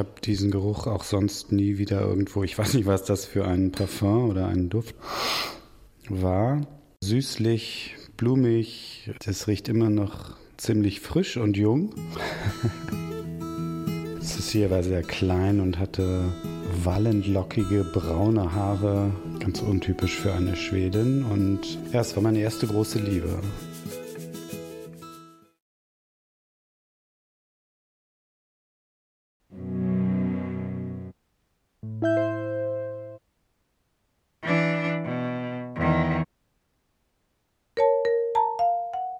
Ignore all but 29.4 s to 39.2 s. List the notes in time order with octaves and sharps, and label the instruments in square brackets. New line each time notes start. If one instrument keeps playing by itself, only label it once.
[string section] F#2 B2
[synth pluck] A2
E4 E5 G6
C5
[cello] E3 D4
B2
E2 D#3
[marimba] A#4 C#5 A5
A#4
A5 A#5
F5
F#5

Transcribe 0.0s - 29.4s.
habe diesen Geruch auch sonst nie wieder irgendwo. Ich weiß nicht, was das für ein Parfum oder ein Duft war. Süßlich, blumig. Das riecht immer noch ziemlich frisch und jung. Cecilia war sehr klein und hatte wallend lockige braune Haare, ganz untypisch für eine Schwedin. Und ja, es war meine erste große Liebe.